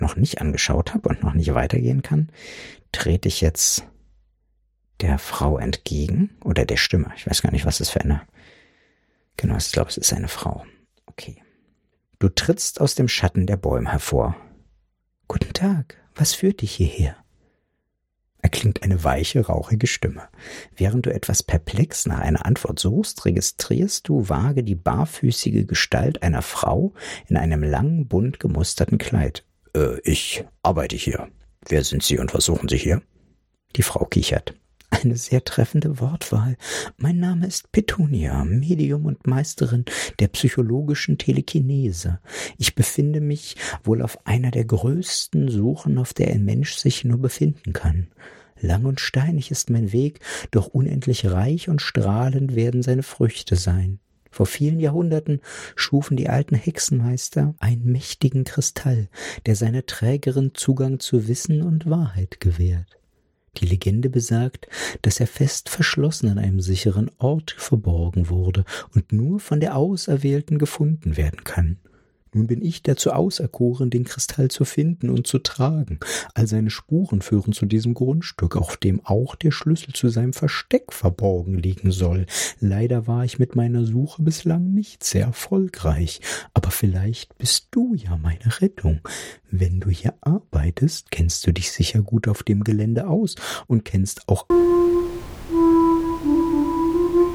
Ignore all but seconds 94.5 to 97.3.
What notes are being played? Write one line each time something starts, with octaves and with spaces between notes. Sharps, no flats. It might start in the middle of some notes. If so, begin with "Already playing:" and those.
Already playing: F4
E4
D4
E4
D4
E4
F4
F4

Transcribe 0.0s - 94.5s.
noch nicht angeschaut habe und noch nicht weitergehen kann, trete ich jetzt der Frau entgegen oder der Stimme. Ich weiß gar nicht, was es für eine. Genau, ich glaube, es ist eine Frau. Okay. Du trittst aus dem Schatten der Bäume hervor. Guten Tag, was führt dich hierher? erklingt eine weiche, rauchige Stimme. Während du etwas perplex nach einer Antwort suchst, registrierst du vage die barfüßige Gestalt einer Frau in einem langen, bunt gemusterten Kleid. Äh, ich arbeite hier. Wer sind Sie und was suchen Sie hier? Die Frau kichert. Eine sehr treffende Wortwahl. Mein Name ist Petunia, Medium und Meisterin der psychologischen Telekinese. Ich befinde mich wohl auf einer der größten Suchen, auf der ein Mensch sich nur befinden kann. Lang und steinig ist mein Weg, doch unendlich reich und strahlend werden seine Früchte sein. Vor vielen Jahrhunderten schufen die alten Hexenmeister einen mächtigen Kristall, der seiner Trägerin Zugang zu Wissen und Wahrheit gewährt. Die Legende besagt, dass er fest verschlossen an einem sicheren Ort verborgen wurde und nur von der Auserwählten gefunden werden kann. Nun bin ich dazu auserkoren, den Kristall zu finden und zu tragen. All seine Spuren führen zu diesem Grundstück, auf dem auch der Schlüssel zu seinem Versteck verborgen liegen soll. Leider war ich mit meiner Suche bislang nicht sehr erfolgreich, aber vielleicht bist du ja meine Rettung. Wenn du hier arbeitest, kennst du dich sicher gut auf dem Gelände aus und kennst auch